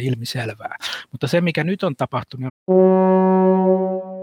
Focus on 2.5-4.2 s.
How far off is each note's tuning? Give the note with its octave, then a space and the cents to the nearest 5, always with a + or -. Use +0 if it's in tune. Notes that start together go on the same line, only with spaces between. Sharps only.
F#3 +25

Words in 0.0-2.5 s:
ilmiselvää. Mutta se, mikä nyt on tapahtunut ja